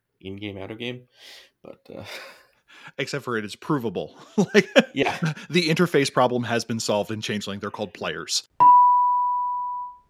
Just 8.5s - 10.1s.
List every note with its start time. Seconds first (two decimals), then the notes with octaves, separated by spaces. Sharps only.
8.60 B5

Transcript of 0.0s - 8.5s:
in game, out of game. But uh, Except for it is provable. like yeah, the interface problem has been solved in Changeling. They're called players.